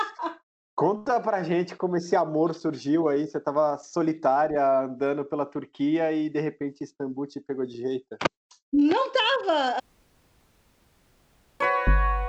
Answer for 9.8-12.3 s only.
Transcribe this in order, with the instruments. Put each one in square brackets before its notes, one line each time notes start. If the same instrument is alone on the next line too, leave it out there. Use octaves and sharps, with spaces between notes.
[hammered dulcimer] F#4 B4 C#5
[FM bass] G1